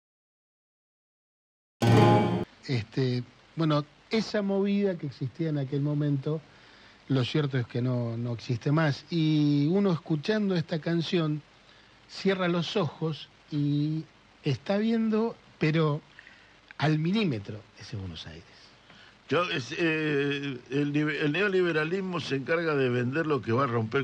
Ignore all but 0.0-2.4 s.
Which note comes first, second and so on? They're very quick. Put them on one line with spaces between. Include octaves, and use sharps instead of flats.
A#2 F#2 D3 G#3 F3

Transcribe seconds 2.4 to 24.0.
este, bueno, esa movida que existía en aquel momento lo cierto es que no, no existe más. Y uno escuchando esta canción cierra los ojos y está viendo, pero al milímetro, ese Buenos Aires. Yo, es, eh, el, el neoliberalismo se encarga de vender lo que va a romper